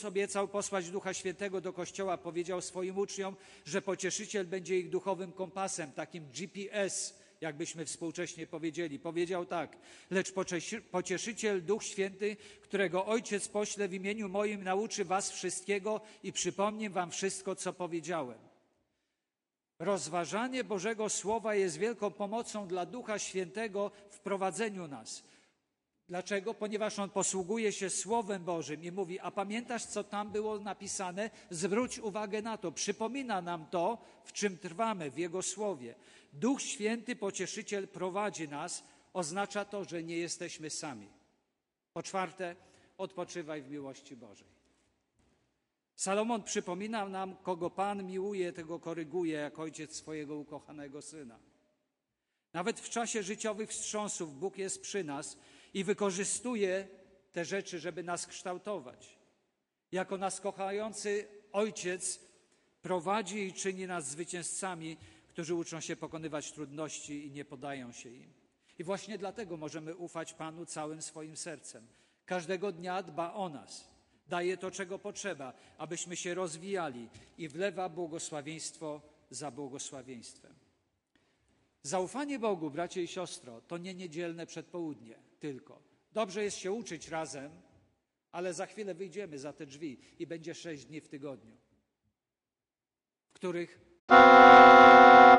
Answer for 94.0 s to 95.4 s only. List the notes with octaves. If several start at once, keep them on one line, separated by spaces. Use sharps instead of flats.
B3 C4 F#4 F5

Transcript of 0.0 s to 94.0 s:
obiecał posłać Ducha Świętego do Kościoła, powiedział swoim uczniom, że pocieszyciel będzie ich duchowym kompasem, takim GPS, jakbyśmy współcześnie powiedzieli. Powiedział tak, lecz pocieszyciel Duch Święty, którego Ojciec pośle w imieniu moim, nauczy was wszystkiego i przypomni wam wszystko, co powiedziałem. Rozważanie Bożego Słowa jest wielką pomocą dla Ducha Świętego w prowadzeniu nas. Dlaczego? Ponieważ on posługuje się Słowem Bożym i mówi: A pamiętasz, co tam było napisane? Zwróć uwagę na to. Przypomina nam to, w czym trwamy, w Jego Słowie. Duch Święty, pocieszyciel, prowadzi nas. Oznacza to, że nie jesteśmy sami. Po czwarte, odpoczywaj w miłości Bożej. Salomon przypomina nam, kogo Pan miłuje, tego koryguje, jak ojciec swojego ukochanego syna. Nawet w czasie życiowych wstrząsów Bóg jest przy nas i wykorzystuje te rzeczy, żeby nas kształtować. Jako nas kochający Ojciec prowadzi i czyni nas zwycięzcami, którzy uczą się pokonywać trudności i nie podają się im. I właśnie dlatego możemy ufać Panu całym swoim sercem. Każdego dnia dba o nas, daje to, czego potrzeba, abyśmy się rozwijali i wlewa błogosławieństwo za błogosławieństwem. Zaufanie Bogu, bracie i siostro, to nie niedzielne przedpołudnie tylko. Dobrze jest się uczyć razem, ale za chwilę wyjdziemy za te drzwi i będzie sześć dni w tygodniu, w których